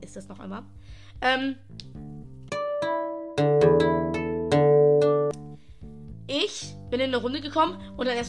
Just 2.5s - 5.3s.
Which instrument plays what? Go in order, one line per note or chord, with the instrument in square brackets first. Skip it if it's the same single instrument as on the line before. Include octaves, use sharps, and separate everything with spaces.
[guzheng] D5
E4
D3
E2
E4
A4
D3
D4